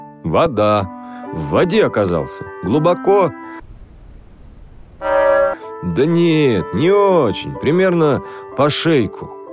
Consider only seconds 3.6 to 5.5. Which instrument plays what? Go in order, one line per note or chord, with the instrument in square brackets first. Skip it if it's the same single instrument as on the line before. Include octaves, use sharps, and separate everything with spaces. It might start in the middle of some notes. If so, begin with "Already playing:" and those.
[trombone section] G3 D#4 [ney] C#5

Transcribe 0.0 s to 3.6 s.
«Вода». В воде оказался. Глубоко.